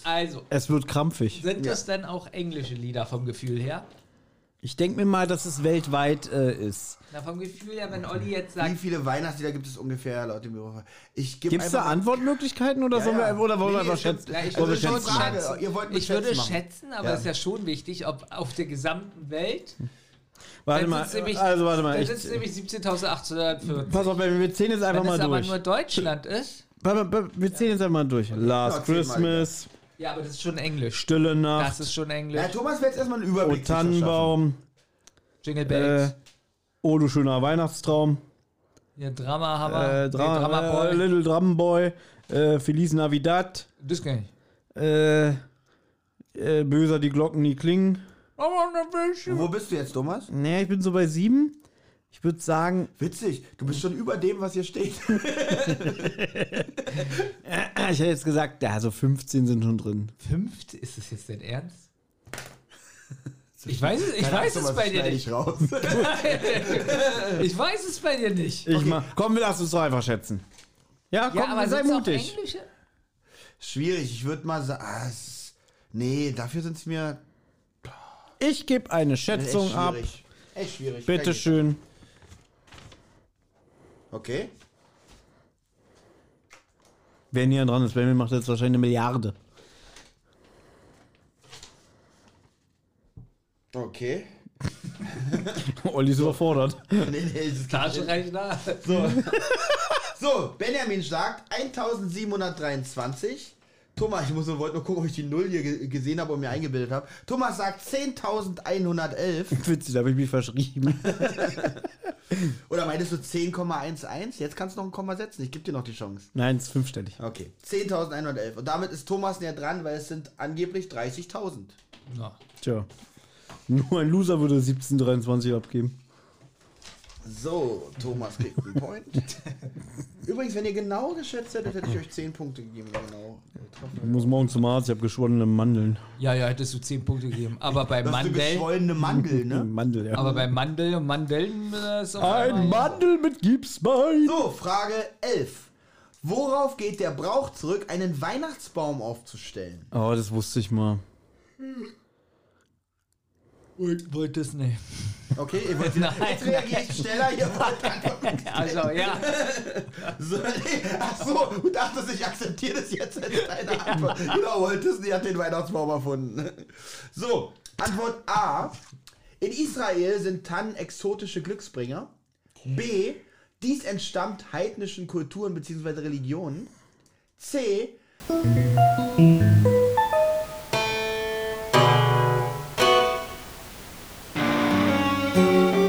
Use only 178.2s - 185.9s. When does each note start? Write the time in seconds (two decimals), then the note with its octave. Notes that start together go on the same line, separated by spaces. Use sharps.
178.30 E4
178.44 A#2
178.57 B2
178.77 F5
178.98 B3
179.18 E3
179.40 G#2
179.65 B4
179.97 A5
180.13 D#5
180.73 A3
181.74 B2 D3 G#4
182.78 A3 B3 F#4
184.36 A#2 D3
184.71 G2
184.88 C#4
185.35 F#3 F#4 A4 G5
185.73 G4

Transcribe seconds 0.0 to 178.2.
also, Es wird krampfig. sind das denn auch englische Lieder vom Gefühl her? Ich denke mir mal, dass es weltweit äh, ist. Na, vom Gefühl her, wenn Olli jetzt Wie sagt, viele Weihnachtslieder gibt es ungefähr laut dem Büro? Ich gebe Gibt es da Antwortmöglichkeiten oder, sollen ja. wir, oder wollen Nee, wir einfach es gibt- schätzen? Ja, ich Wollen wir würde schon schätzen? Frage. Ihr wollt mit ich würde Schätzen machen. schätzen, aber Ja. es ist ja schon wichtig, ob auf der gesamten Welt. Warte mal, nämlich- also warte mal. Dann Ich, sind es nämlich 17.840. pass auf, wir zählen jetzt einfach Wenn mal es aber durch. nur Deutschland ist. Wir zählen jetzt einfach mal durch. Last Christmas, Ja, aber das ist schon Englisch. Stille Das Nacht, ist schon Englisch. Ja, Thomas wird jetzt erstmal einen Überblick verschaffen. Tannenbaum, Jingle äh, Bells. Oh du schöner Weihnachtstraum, Ja, Drama wir. äh, Nee, Dra Drama äh, Boy. Little Drum Boy, äh, Feliz Navidad, Das kenn ich. äh, äh, Böser die Glocken nie klingen. Wo bist du jetzt, Thomas? Nee, ich bin so bei sieben. Ich würde sagen, Witzig, du bist schon über dem, was hier steht. ich hätte jetzt gesagt, ja, so 15 sind schon drin. Fünft? Ist das jetzt dein Ernst? Ich weiß es, ich weiß es bei dir nicht. ich raus. Ich weiß es bei dir nicht. Ich komm, wir lassen uns doch einfach schätzen. Ja, komm, Ja, aber sei mutig. Schwierig, ich würde mal sagen, ah, es nee, dafür sind es mir Ich gebe eine echt Schätzung ab. schwierig. Echt schwierig. Bitte Kein- schön. Okay. Wer näher dran ist, Benjamin macht jetzt wahrscheinlich eine Milliarde. Okay. Olli ist überfordert. Nee, nee, das ist Taschenrechner. So. so, Benjamin sagt 1723. Thomas, ich muss nur, wollte nur gucken, ob ich die Null hier ge- gesehen habe und mir eingebildet habe. Thomas sagt 10.111. Witzig, da habe ich mich verschrieben. Oder meintest du 10,11? Jetzt kannst du noch ein Komma setzen. Ich gebe dir noch die Chance. Nein, es ist fünfstellig. Okay, 10.111. Und damit ist Thomas näher dran, weil es sind angeblich 30.000. Ja. Tja. Nur ein Loser würde 1723 abgeben. So, Thomas kriegt einen Point. Übrigens, wenn ihr genau geschätzt hättet, hätte ich euch 10 Punkte gegeben. Genau. Ich muss morgen zum Arzt, ich habe geschwollene Mandeln. ja, ja, hättest du 10 Punkte gegeben. Aber bei Das ist eine Mandel. geschwollene Mandel, ne? Mandel, ja. Aber bei Mandel und Mandeln äh, ist auf ein Mandel mit Gipsbein. So, Frage 11. Worauf geht der Brauch zurück, einen Weihnachtsbaum aufzustellen? Oh, das wusste ich mal. Walt Disney. Okay, ihr wollt wieder, Nein, jetzt reagiere ich schneller. Ihr wollt antworten. Also, ja. so, nee, ach so, du dachtest, ich akzeptiere das jetzt als deine Antwort. Genau, Walt Disney hat den Weihnachtsbaum erfunden. So, Antwort A. In Israel sind Tannen exotische Glücksbringer. B. Dies entstammt heidnischen Kulturen bzw. Religionen. C.